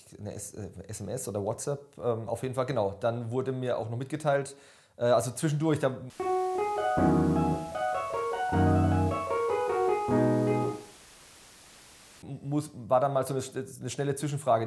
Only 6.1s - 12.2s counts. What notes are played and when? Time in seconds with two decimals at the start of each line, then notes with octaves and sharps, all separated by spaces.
6.20 F#4
6.58 G#4
6.78 D#5 F#5
6.97 E2 D#3 F#3 C#4 E4
7.36 E5 G#5
7.75 D#5 F#5
7.94 C#5 E5
8.14 A#4 C#5
8.33 F#5 A#5
8.52 F#2 D#3 A#3 F#5 A#5
8.67 D#5
8.75 E5
8.84 F#5
8.91 E5 G#5
9.11 C#5 E5
9.30 A#4 C#5
9.50 G#4 B4
9.69 F#4 A#4
9.89 G#4
10.08 B2 G#3 D#4
10.47 G#4